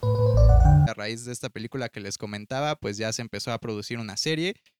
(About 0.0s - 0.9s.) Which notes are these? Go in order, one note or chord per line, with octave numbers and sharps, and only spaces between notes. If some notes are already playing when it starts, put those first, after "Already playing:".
A2 B4
A2 B4
C5
A1 D5
E2 F#5
F#5
D3 G5